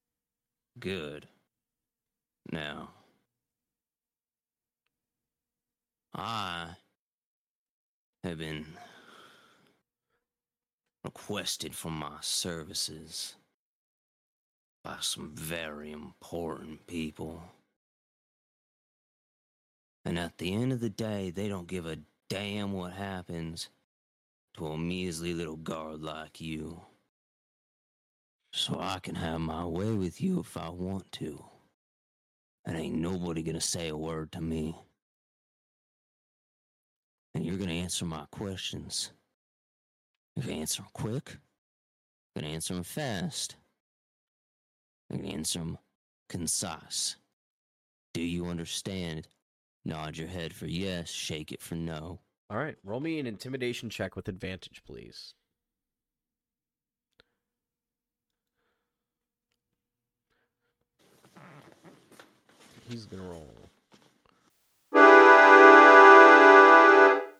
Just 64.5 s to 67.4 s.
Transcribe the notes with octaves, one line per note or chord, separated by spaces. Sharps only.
D4 E4 G4 G#4 B4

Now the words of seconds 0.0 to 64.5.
Good. Now, I have been requested for my services by some very important people. And at the end of the day, they don't give a damn what happens to a measly little guard like you. So I can have my way with you if I want to. And ain't nobody gonna say a word to me. And you're gonna answer my questions. You're gonna answer them quick. You're gonna answer them fast. Gonna answer concise. Do you understand? Nod your head for yes, shake it for no. All right. Roll me an intimidation check with advantage, please. He's gonna roll.